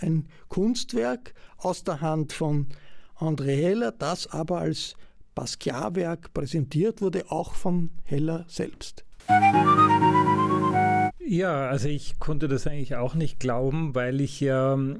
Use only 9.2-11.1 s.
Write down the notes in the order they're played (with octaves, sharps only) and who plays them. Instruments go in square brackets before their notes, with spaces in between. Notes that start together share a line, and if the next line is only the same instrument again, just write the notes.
[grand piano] G#2 [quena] F#5
[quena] G5
[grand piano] D#3 F#3 [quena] G#5
[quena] D6
[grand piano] G#2 [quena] D#6
[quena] A#5
[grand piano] D#3 F#3 [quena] A#5
[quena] B5
[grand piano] G#2 [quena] B5
[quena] C6
[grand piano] D#3 F#3 [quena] C#6
[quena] C6
[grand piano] G#2 [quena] F#5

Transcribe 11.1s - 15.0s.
Ja, also ich konnte das eigentlich auch nicht glauben, weil ich ja